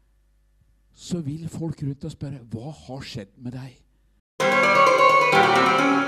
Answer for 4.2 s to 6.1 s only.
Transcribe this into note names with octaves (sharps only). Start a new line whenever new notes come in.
B2 G3 C5
C#5
D5
C#5
C5
C#5
C#5
B4
A#2 G3 G4
F#4
C4
C4
C#4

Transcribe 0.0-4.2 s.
så vil folk rundt oss spørre hva har skjedd med deg.